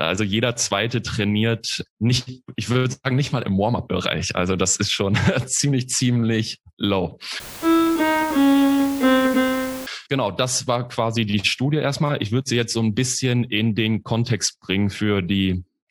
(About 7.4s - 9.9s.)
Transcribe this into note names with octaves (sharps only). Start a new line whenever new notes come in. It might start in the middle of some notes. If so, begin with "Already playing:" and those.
E4
D#4
C#4
C4
C4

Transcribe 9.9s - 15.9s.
Genau, das war quasi die Studie erstmal. Ich würde sie jetzt so ein bisschen in den Kontext bringen für die